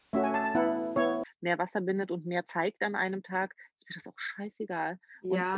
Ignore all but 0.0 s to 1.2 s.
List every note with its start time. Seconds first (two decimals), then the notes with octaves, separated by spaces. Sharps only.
0.13 A3 C#4 F#4 E5
0.24 G#5
0.34 A5
0.44 A5
0.55 B3 E4 F#5
0.96 B3 E4 C#5